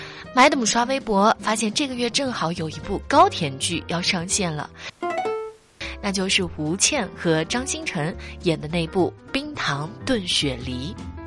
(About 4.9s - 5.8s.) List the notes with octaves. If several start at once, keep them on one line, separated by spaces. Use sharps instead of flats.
F4
E5
F#5
A4